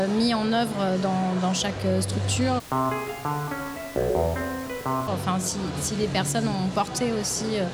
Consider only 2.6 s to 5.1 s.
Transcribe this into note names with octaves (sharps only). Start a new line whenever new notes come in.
C3
G#4
F5
D3
C#4
E5
B1
E2
C4
B4
C3